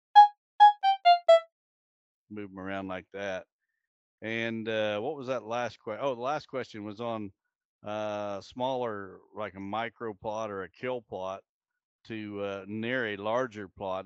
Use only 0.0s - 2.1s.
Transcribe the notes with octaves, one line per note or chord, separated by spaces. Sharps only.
G#5
G#5
G5
F5
E5